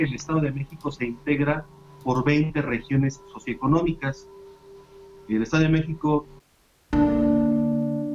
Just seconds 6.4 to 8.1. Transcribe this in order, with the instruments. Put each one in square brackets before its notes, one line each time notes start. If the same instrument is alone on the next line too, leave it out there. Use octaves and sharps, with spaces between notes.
[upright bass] D3 A#3 [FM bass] D4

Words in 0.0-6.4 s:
el Estado de México se integra por 20 regiones socioeconómicas. El Estado de México